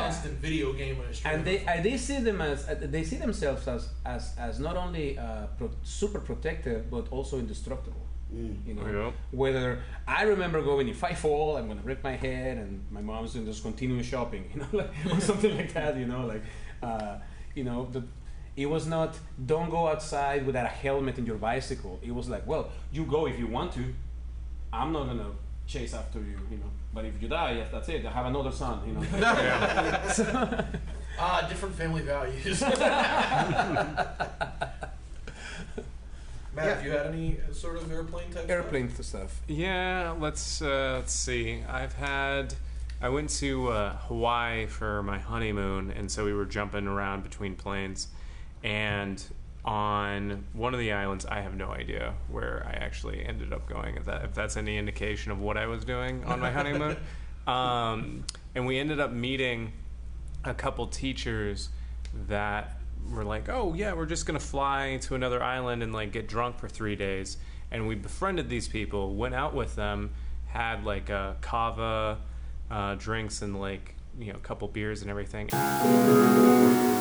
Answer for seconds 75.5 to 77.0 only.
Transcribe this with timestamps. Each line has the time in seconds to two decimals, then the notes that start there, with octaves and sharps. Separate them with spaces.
75.52 C#2 G#5
75.80 B2 G#3 F5
76.07 C#2 G#4
76.21 F#4
76.35 B2 G#3
76.45 F#4
76.62 G#2